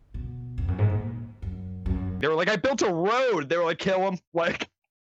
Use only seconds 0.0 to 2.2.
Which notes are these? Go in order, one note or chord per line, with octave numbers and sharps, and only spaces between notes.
B2
F2
F#2
G#2
A#2
F#2
F#2